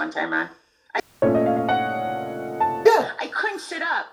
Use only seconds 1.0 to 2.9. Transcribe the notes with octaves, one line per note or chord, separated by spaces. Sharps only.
A#2 A3 C#4 F4 C#5
D#5
F5
F5
F#5
A5